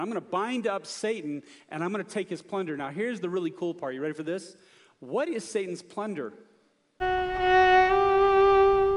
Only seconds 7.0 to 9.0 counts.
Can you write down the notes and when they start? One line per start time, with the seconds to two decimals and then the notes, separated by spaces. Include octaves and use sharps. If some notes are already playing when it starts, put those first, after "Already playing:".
Already playing: F#4
7.40 F#4
7.90 G4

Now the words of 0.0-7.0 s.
I'm going to bind up Satan and I'm going to take his plunder. Now, here's the really cool part. You ready for this? What is Satan's plunder?